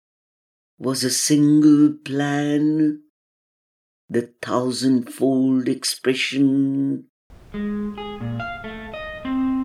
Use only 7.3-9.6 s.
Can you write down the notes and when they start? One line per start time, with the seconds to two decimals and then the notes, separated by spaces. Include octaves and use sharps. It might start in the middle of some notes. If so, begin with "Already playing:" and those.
7.54 G#3
7.98 G#4
8.20 A#2
8.40 F5
8.64 A3
8.94 D#5
9.25 C4